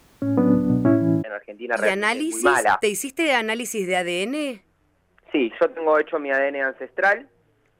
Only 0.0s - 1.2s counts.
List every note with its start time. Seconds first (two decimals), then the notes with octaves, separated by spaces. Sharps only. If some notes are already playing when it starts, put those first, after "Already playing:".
0.22 A2 C#4
0.37 F#3 B3 D4
0.53 C#2
0.70 B2
0.85 A2 C#4 E4
1.01 E3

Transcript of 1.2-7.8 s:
en Argentina ¿Y es muy mala. ¿Te hiciste análisis de ADN? Sí, yo tengo hecho mi ADN ancestral,